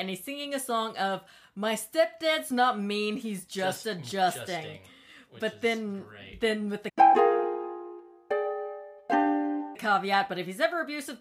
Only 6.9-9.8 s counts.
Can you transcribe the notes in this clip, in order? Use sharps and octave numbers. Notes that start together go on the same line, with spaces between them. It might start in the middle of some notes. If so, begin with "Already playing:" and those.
E4 C5 G5 G#5
F4 G#4 A#4 F5
G#4 D5 G5
D4 G4 C5 F5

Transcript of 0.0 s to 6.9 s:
and he's singing a song of "My stepdad's not mean, he's just, adjusting." Which But then, great. then with the